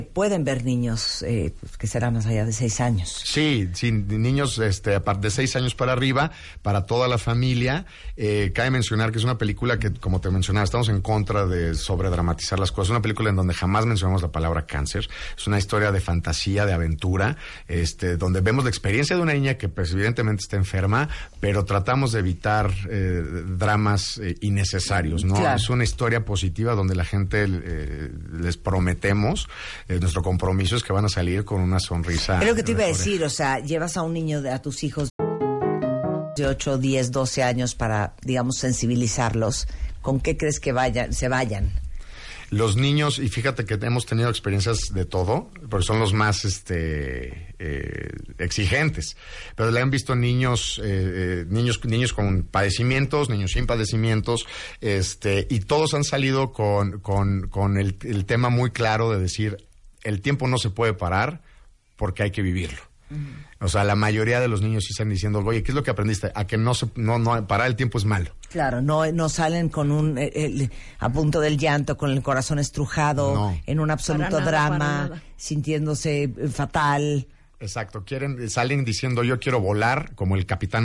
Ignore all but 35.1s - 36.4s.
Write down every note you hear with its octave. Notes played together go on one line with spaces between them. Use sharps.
E3 G#3 A4
C3 G#4
D#3 G#3 F#4
C3 D#5
D#3 F#3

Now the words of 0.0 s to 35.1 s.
pueden ver niños eh, pues, que serán más allá de seis años. Sí, sí, niños este, de seis años para arriba, para toda la familia. Eh, cabe mencionar que es una película que, como te mencionaba, estamos en contra de sobredramatizar las cosas. Es una película en donde jamás mencionamos la palabra cáncer. Es una historia de fantasía, de aventura, este, donde vemos la experiencia de una niña que, pues, evidentemente está enferma, pero tratamos de evitar eh, dramas eh, innecesarios, ¿no? Claro. Es una historia positiva donde la gente eh, les prometemos, eh, nuestro compromiso es que van a salir con una sonrisa. Es lo que te iba a decir, o sea, llevas a un niño, de, a tus hijos